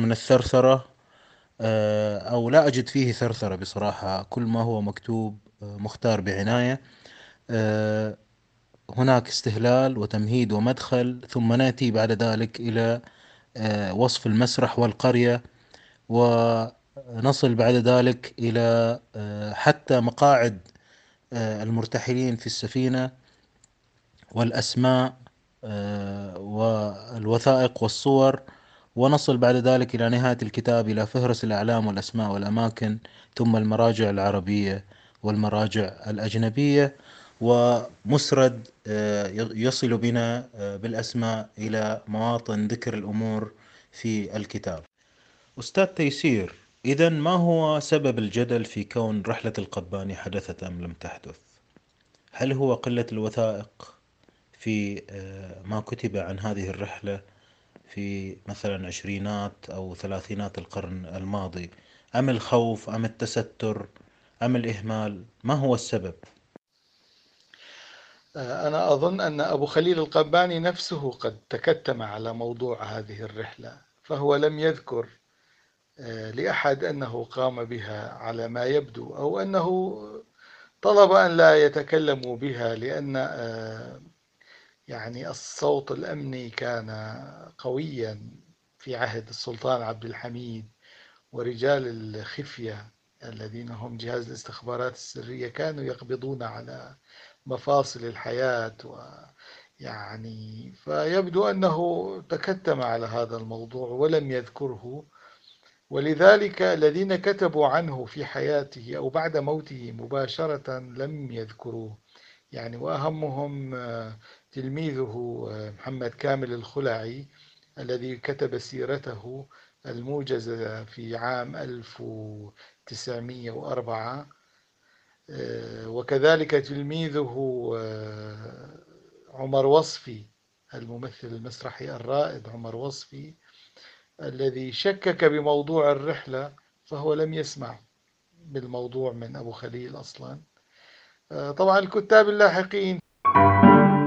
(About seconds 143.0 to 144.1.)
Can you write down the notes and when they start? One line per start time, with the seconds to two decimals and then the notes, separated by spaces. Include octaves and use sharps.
143.25 C#6
143.35 G2 B5
143.63 D3 G3